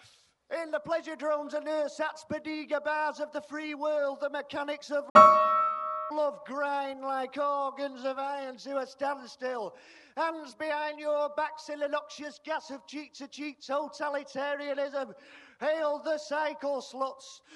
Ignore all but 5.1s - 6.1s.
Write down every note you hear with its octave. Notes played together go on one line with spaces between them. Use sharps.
D#5 C#6 E6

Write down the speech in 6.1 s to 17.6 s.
love grind like organs of iron to a standstill. Hands behind your backs in the noxious gas of cheek to cheek totalitarianism. Hail the cycle sluts.